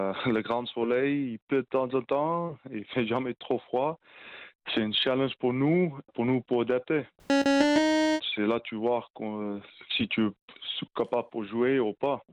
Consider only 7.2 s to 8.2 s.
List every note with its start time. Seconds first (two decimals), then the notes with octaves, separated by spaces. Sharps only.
7.30 C#4
7.45 C#4
7.60 D4
7.76 D#4